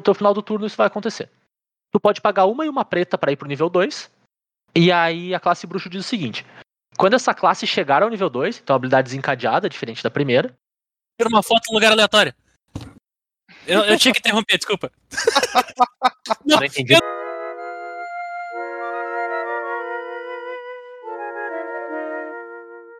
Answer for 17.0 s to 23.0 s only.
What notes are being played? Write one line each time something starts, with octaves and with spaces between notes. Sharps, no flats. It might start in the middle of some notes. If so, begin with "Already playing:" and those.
Already playing: F4 G#4 B4 D#5 D#6
F6
E5 E6
F5 F6
F4 A#4 C#5
D6
D#6
E6
F5 F6
E5 E6
D5 D6
C#5 C#6
C6
B4 B5
F4 A4 A#4 C#5 A5
G#4 G#5
G#4 G#5
E4 E5
E5
D#5
D5
D#4 D#5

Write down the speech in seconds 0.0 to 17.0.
teu final do turno isso vai acontecer. Tu pode pagar uma e uma preta para ir pro nível 2. E aí a classe bruxo diz o seguinte: quando essa classe chegar ao nível 2, então a habilidade desencadeada, diferente da primeira, Tira uma foto no lugar aleatório. Eu, eu tinha que interromper, desculpa. Não, não eu